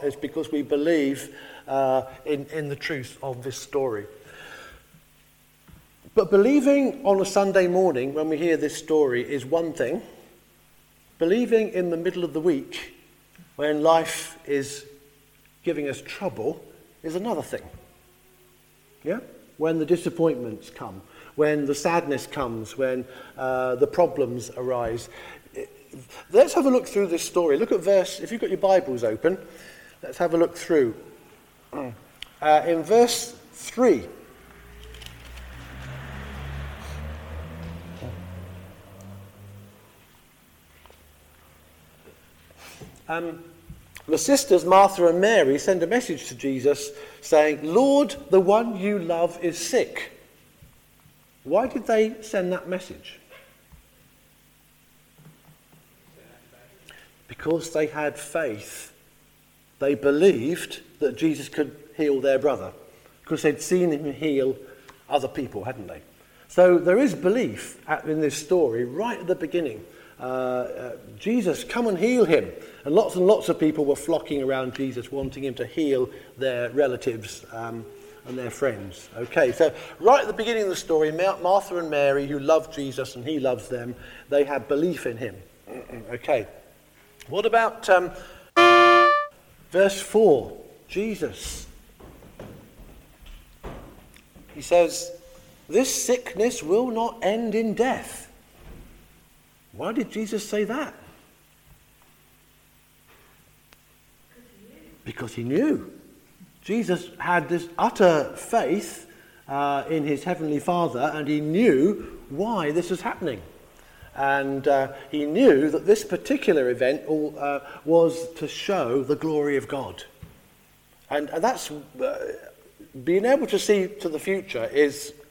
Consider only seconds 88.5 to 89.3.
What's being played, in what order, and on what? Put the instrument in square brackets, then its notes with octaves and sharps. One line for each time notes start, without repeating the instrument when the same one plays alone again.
[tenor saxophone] F4 [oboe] D5